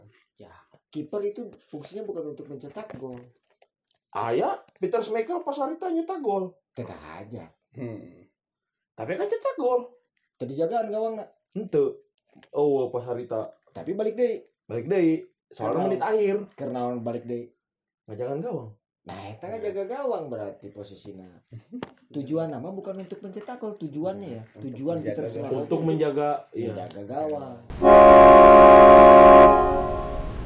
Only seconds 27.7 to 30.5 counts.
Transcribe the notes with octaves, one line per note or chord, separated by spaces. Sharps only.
G#3 C#4 F4 F#4